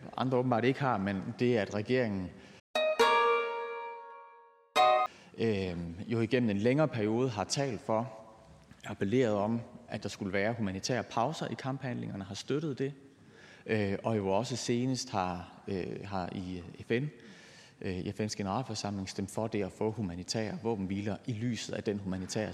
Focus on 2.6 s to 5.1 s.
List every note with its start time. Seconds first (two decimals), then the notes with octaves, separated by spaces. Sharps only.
2.75 D#5
2.99 A#4 C#5 D6
4.76 F#4 D#5 C6 D#6